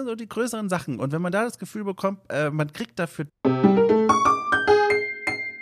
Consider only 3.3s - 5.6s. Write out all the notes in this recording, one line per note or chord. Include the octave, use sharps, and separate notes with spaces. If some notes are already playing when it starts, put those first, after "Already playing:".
C3
G3
A#4
A3
C#6
D6
G6
G#4
C7
C7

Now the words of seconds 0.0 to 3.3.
du, so die größeren Sachen. Und wenn man da das Gefühl bekommt, äh, man kriegt dafür